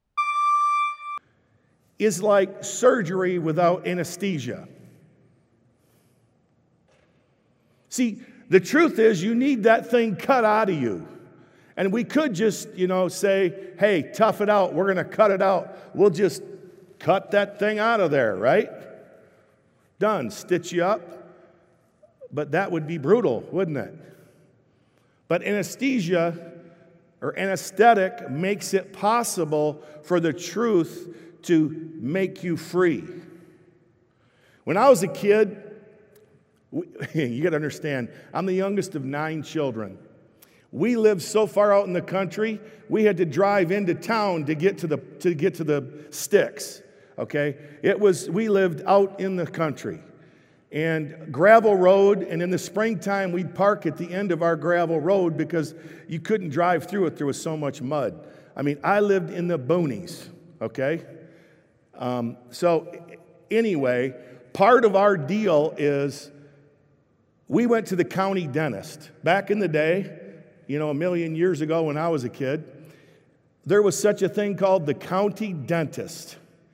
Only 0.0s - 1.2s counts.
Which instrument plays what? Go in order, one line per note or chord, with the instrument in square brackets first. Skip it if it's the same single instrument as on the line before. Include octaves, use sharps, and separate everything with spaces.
[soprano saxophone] D6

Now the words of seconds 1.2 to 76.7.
is like surgery without anesthesia. See, the truth is, you need that thing cut out of you. And we could just, you know, say, hey, tough it out. We're going to cut it out. We'll just cut that thing out of there, right? Done. Stitch you up. But that would be brutal, wouldn't it? But anesthesia or anesthetic makes it possible for the truth to make you free. When I was a kid, you got to understand, I'm the youngest of nine children. We lived so far out in the country, we had to drive into town to get to the, to get to the sticks. Okay? It was, we lived out in the country. And gravel road, and in the springtime, we'd park at the end of our gravel road because you couldn't drive through it, there was so much mud. I mean, I lived in the boonies, okay? Um, so, anyway, part of our deal is we went to the county dentist. Back in the day, you know, a million years ago when I was a kid, there was such a thing called the county dentist.